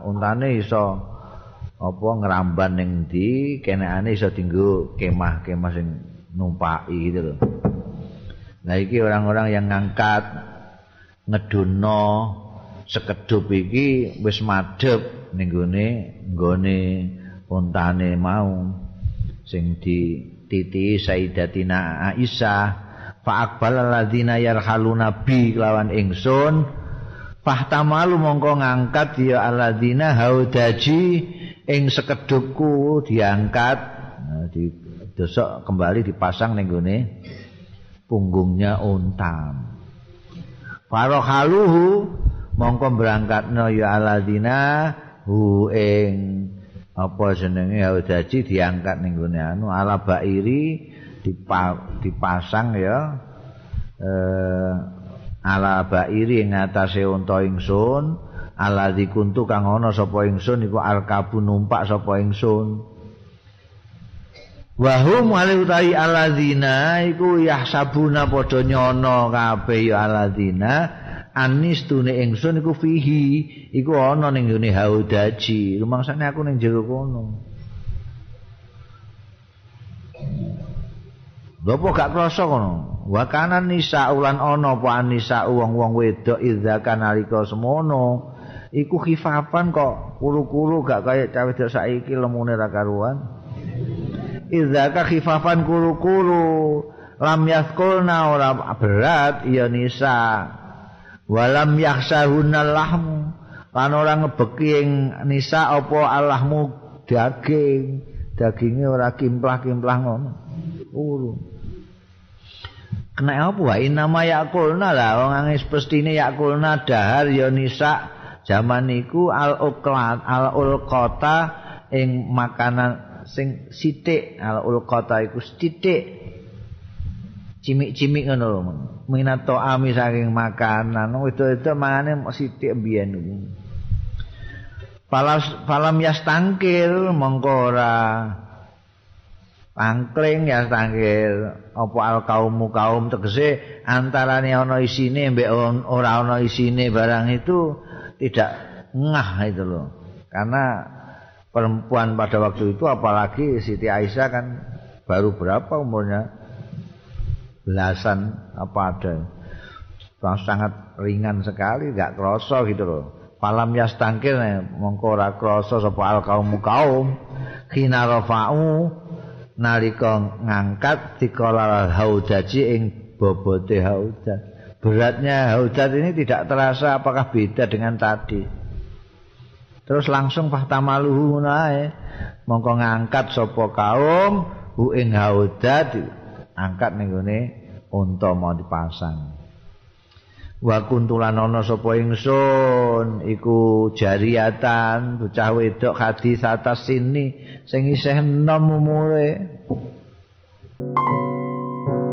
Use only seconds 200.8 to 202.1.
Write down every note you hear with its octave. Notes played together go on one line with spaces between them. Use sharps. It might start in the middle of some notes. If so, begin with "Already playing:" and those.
Already playing: C#3 F#3 B3
C6
C#3 F#3 B3 B5
C#3 F#3 B3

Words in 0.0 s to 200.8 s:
Untane iso apa ngeramban ning ndi kenekane iso dinggo kemah-kemah sing numpaki gitu loh Nah iki orang-orang yang ngangkat ngedono sekedup iki wis madhep ning gone nggone untane mau sing dititi Sayyidatina Aisyah fa aqbal alladzina yarhaluna bi lawan ingsun fahtamalu mongko ngangkat ya alladzina haudaji ing sekedupku diangkat nah, di dosok kembali dipasang ning gone punggungnya unta. Farohaluhu mongko berangkatno ya aladina hu ing apa jenenge? Haudaji diangkat ning gone. Anu ala bairi dipasang ya eh, ala bairi ing atase unta ingsun ala dikuntu kang ana sapa ingsun iku alkabu numpak sapa ingsun. Wahum wali utahi aladina iku yahsabuna padha nyono kabeh ya aladina anis tune ingsun iku fihi iku ana ning ngene haudaji rumangsane aku ning jero kono Gopo gak krasa kono. Wa kana nisa ulan ana apa nisa wong-wong wedok idza kanalika semono. Iku khifafan kok kuru-kuru gak kaya cawe wedok saiki lemune ra karuan. Idza ka khifafan kuru-kuru lam yaskulna ora berat ya nisa. Walam yakhsahunal lahmu. Lan ora ngebeki ing nisa apa allahmu daging. Dagingnya ora kimplah-kimplah ngono. Urun. Kena apa wae nama yakulna lah wong angis pestine yakulna dahar ya nisa jaman niku al uklat al ulqata ing makanan sing sithik al ulqata iku sithik cimik-cimik ngono lho minato ami saking makanan itu-itu mangane sithik mbiyen Palas, palam yastangkil mongko ora Angkling ya tangkil apa al kaumu kaum tegese antarane ana isine mbek ora ana isine barang itu tidak ngah itu loh. Karena perempuan pada waktu itu apalagi Siti Aisyah kan baru berapa umurnya? Belasan apa ada. sangat ringan sekali, enggak kroso gitu loh. Palam yas tangkil mongko ora kroso sapa al kaumu kaum khina rafa'u nalika ngangkat dikala haudaji ing bobote haudaj. Beratnya haudaj ini tidak terasa apakah beda dengan tadi. Terus langsung fahtamaluhu nae mongko ngangkat sapa kaum hu ing haudaj angkat ning unta mau dipasang. wa kuntulan ana sapa ingsun? Iku jariatan bocah wedok hadis atas sini sing isih enom umure.